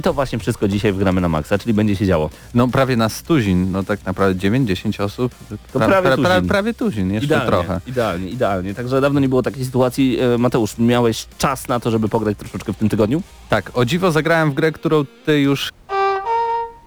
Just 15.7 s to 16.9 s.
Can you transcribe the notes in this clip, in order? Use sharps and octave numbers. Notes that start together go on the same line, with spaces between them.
G4
A#4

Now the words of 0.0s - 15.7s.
to właśnie wszystko dzisiaj wgramy na maksa, czyli będzie się działo. No prawie na stuzin, no tak naprawdę 9-10 osób. To prawie pra, tuzin. prawie tuzin, jeszcze trochę. idealnie, idealnie. Także dawno nie było takiej sytuacji. E, Mateusz, miałeś czas na to, żeby pograć troszeczkę w tym tygodniu? Tak, o dziwo zagrałem w grę, którą ty już